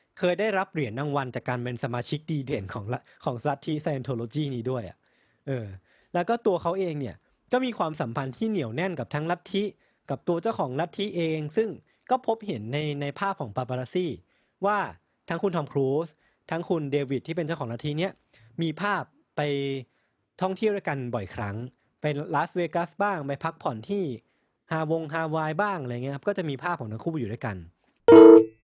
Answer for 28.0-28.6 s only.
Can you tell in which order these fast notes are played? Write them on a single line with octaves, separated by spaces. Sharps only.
A#4 E4 A4